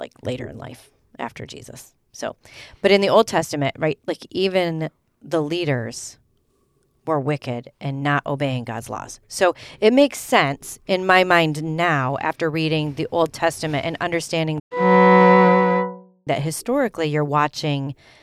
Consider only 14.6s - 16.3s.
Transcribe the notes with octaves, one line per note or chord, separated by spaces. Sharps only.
F#3 B4